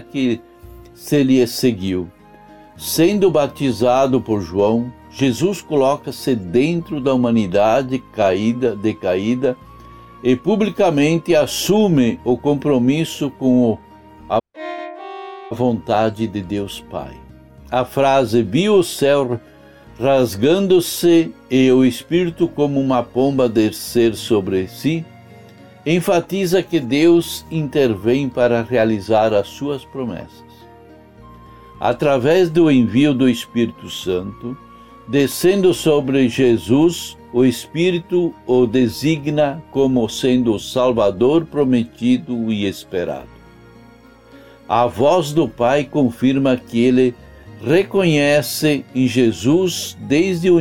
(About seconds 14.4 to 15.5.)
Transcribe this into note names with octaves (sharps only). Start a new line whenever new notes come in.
D#4 F4
F#4 G4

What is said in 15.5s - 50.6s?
vontade de Deus Pai. A frase viu o céu rasgando-se e o Espírito como uma pomba descer sobre si enfatiza que Deus intervém para realizar as suas promessas. Através do envio do Espírito Santo, descendo sobre Jesus, o Espírito o designa como sendo o Salvador prometido e esperado. A voz do Pai confirma que ele reconhece em Jesus, desde o